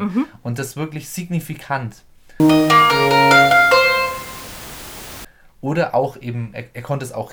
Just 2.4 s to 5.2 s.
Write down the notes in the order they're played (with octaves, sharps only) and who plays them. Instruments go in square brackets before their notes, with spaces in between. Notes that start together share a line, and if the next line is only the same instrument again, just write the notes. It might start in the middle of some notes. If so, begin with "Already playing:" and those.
Already playing: [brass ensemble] D#3
[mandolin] D#5
A#3
[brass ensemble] C#3 [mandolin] A#4
[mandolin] A#4
F5
F5
C5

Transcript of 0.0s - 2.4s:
Mhm. Und das wirklich signifikant.